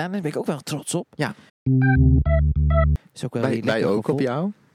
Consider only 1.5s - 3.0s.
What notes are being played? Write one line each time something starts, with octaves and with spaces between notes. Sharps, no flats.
C3
G5
D2
D2 E5
D2
E5